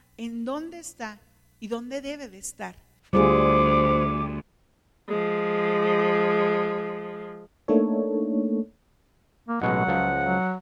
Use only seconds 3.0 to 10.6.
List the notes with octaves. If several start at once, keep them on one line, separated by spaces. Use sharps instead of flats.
D2 G3 F4 G#4 C5 D6
F3 G#3
A3 A#3 D4 D#4 A4 C#5
A#3
A1 B2 F#3 G#3 F#5
C#2 F3
F#3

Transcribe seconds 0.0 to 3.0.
en dónde está y dónde debe de estar.